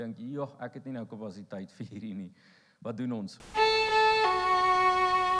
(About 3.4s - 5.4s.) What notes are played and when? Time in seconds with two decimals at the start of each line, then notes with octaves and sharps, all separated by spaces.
3.56 A4
3.91 A4
4.25 F#4